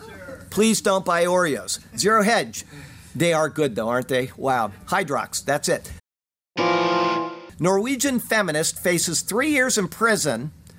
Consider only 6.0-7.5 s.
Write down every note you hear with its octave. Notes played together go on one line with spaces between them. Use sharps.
A2 E3 F3 F4 A#4 D5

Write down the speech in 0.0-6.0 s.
Please don't buy Oreos. Zero Hedge. They are good though, aren't they? Wow. Hydrox, that's it.